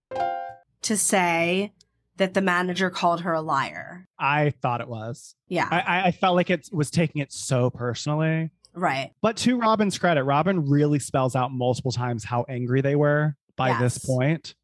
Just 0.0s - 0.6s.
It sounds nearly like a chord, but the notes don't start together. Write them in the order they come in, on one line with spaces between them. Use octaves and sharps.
C5 G5 F5